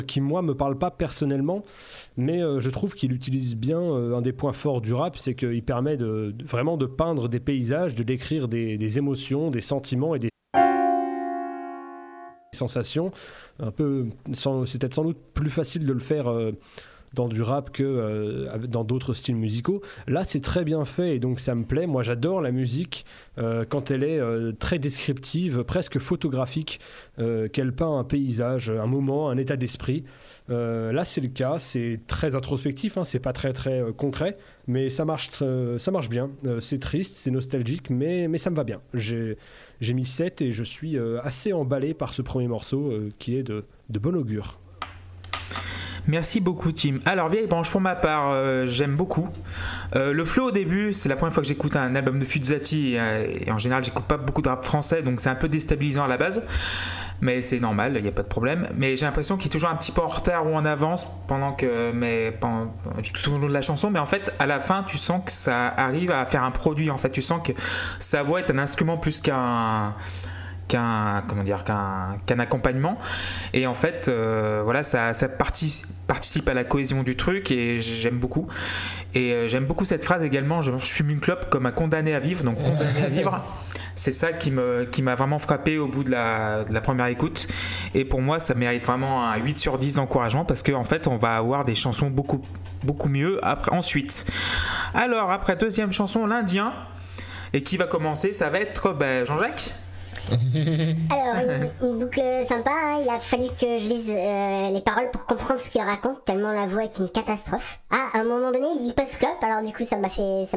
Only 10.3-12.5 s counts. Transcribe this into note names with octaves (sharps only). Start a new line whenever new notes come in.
C#4 F4 F#4 F5 G5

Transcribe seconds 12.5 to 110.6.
sensations. Un peu, c'est peut-être sans doute plus facile de le faire. Dans du rap que euh, dans d'autres styles musicaux. Là, c'est très bien fait et donc ça me plaît. Moi, j'adore la musique euh, quand elle est euh, très descriptive, presque photographique, qu'elle peint un paysage, un moment, un état d'esprit. là, c'est le cas. C'est très introspectif. Hein, c'est pas très très concret, mais ça marche, ça marche bien. c'est triste, c'est nostalgique, mais mais ça me va bien. J'ai j'ai mis 7 et je suis assez emballé par ce premier morceau qui est de, de bon augure. Merci beaucoup, Tim. Alors, vieille branche, pour ma part, euh, j'aime beaucoup. Euh, le flow au début, c'est la première fois que j'écoute un album de Fuzati. Euh, et, en général, j'écoute pas beaucoup de rap français, donc c'est un peu déstabilisant à la base. Mais c'est normal, il n'y a pas de problème. Mais j'ai l'impression qu'il est toujours un petit peu en retard ou en avance pendant que. Mais pendant, tout au long de la chanson. Mais en fait, à la fin, tu sens que ça arrive à faire un produit. En fait, tu sens que sa voix est un instrument plus qu'un qu'un comment dire qu'un accompagnement. Et en fait euh, voilà ça, ça participe, participe à la cohésion du truc et j'aime beaucoup. Et euh, j'aime beaucoup cette phrase également je, fume une clope comme un condamné à vivre. Donc condamné à vivre c'est ça qui me qui m'a vraiment frappé au bout de la, de la, première écoute. Et pour moi ça mérite vraiment un 8 sur 10 d'encouragement parce qu'en en fait on va avoir des chansons beaucoup beaucoup mieux après ensuite. Alors après deuxième chanson l'indien. Et qui va commencer ça va être ben, Jean-Jacques alors, une, boucle sympa, hein. il a fallu que je lise euh, les paroles pour comprendre ce qu'il raconte, tellement la voix est une catastrophe. Ah, à un moment donné, il dit post-clop, alors du coup, ça m'a fait, ça